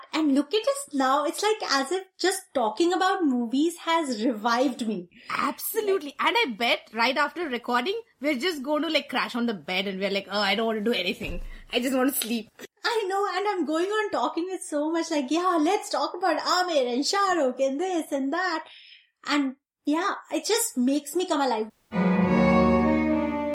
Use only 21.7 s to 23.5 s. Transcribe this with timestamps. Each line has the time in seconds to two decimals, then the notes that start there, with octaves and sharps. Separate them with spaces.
21.93 F3 F#3 G#3 B4
22.23 D#2 F#4 C#5
22.80 D#4
23.13 D4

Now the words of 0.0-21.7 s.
And look at us now. It's like as if just talking about movies has revived me. Absolutely. And I bet right after recording, we're just going to like crash on the bed and we're like, oh, I don't want to do anything. I just want to sleep. I know, and I'm going on talking with so much like, yeah, let's talk about Aamir and Shahrukh and this and that. And yeah, it just makes me come alive.